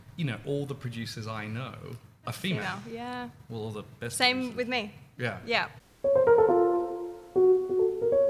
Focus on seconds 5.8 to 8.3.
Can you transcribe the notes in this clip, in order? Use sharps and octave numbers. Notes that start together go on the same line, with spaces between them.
C#5
C5
A#4
A4
F4
F#4
F#4
A4
A#4
C#5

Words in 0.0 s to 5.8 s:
you know, all the producers I know are female. Yeah. Well, all the best. Same producers. with me. Yeah. Yeah.